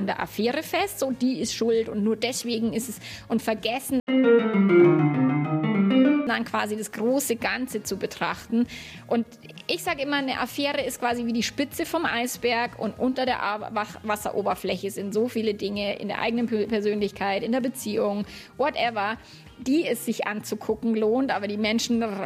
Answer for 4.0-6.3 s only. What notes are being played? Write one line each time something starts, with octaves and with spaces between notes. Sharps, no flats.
C4
A#3
A3
G3
F3
D3
D#3
D3
C3
D3
D#3
A3
G3
C4
D4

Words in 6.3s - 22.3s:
dann quasi das große Ganze zu betrachten. Und ich sage immer, eine Affäre ist quasi wie die Spitze vom Eisberg und unter der Wasseroberfläche sind so viele Dinge in der eigenen Persönlichkeit, in der Beziehung, whatever die es sich anzugucken lohnt, aber die Menschen